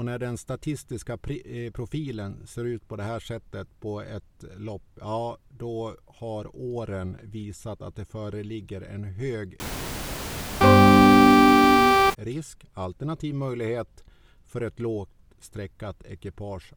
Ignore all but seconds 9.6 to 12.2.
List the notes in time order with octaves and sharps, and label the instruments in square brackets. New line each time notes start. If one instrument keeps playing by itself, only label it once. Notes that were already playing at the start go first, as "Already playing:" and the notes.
[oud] G2 C5 [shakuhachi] B3 [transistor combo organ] G4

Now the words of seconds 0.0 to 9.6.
när den statistiska eh, profilen ser ut på det här sättet på ett lopp, ja då har åren visat att det föreligger en hög